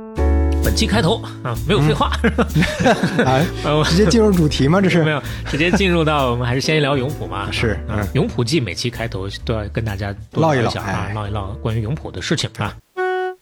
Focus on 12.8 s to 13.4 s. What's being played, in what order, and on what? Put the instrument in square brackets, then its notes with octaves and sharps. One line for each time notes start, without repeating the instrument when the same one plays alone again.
[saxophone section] F#4